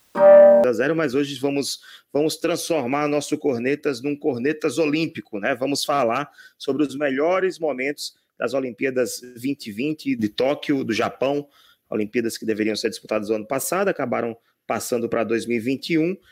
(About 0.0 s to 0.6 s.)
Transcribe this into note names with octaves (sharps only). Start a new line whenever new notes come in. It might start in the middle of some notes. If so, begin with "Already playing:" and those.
D#3 G3 A#3 D#4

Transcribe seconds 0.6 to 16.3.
a 0 mas hoje vamos, vamos transformar nosso Cornetas num Cornetas Olímpico, né? Vamos falar sobre os melhores momentos das Olimpíadas 2020 de Tóquio, do Japão. Olimpíadas que deveriam ser disputadas no ano passado, acabaram passando para 2021.